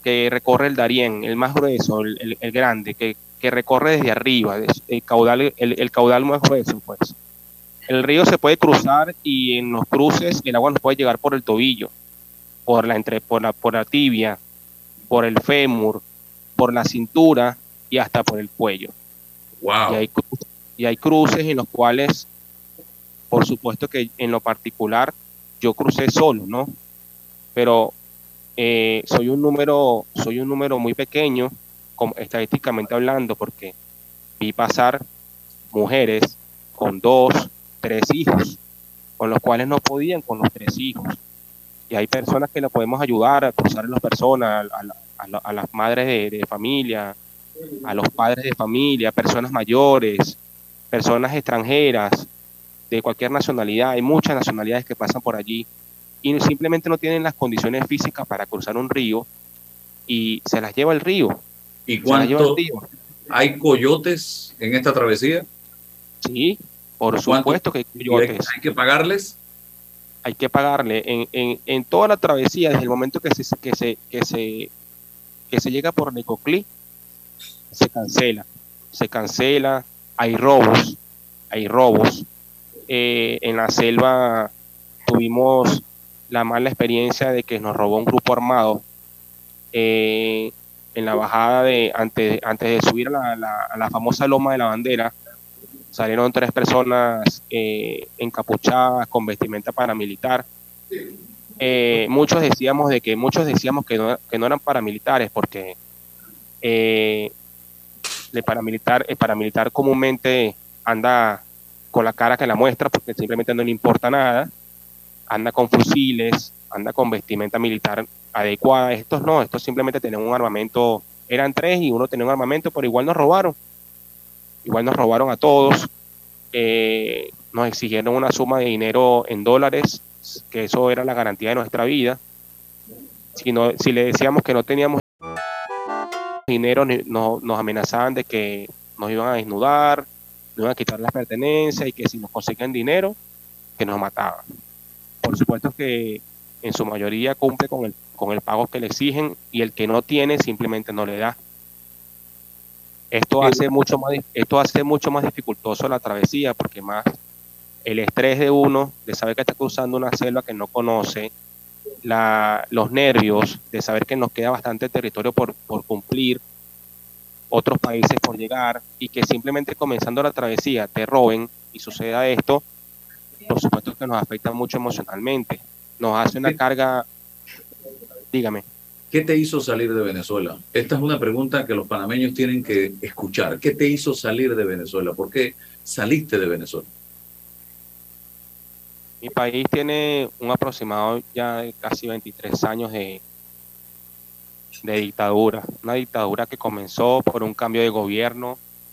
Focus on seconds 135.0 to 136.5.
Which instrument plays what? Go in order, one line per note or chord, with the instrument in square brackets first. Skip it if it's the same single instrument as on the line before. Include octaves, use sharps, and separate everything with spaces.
[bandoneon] E2 E3 D6
[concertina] E5 F#5 [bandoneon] G#5 [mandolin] A5
[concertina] G4 B4
[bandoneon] A3 D4 G4 [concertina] F4
[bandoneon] F#4 [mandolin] F5 C6 F6